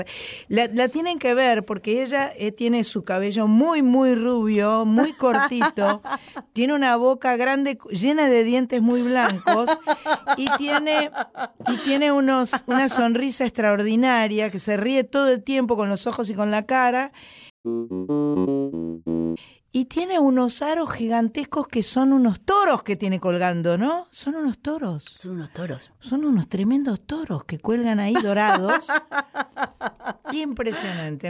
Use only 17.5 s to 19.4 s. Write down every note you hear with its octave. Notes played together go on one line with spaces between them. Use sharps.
A#2
F#2
D3
F#2
C#3
E2
E2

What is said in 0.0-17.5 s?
La tienen que ver porque ella eh, tiene su cabello muy, muy rubio, muy cortito, tiene una boca grande, llena de dientes muy blancos y tiene, y tiene unos, una sonrisa extraordinaria que se ríe todo el tiempo con los ojos y con la cara.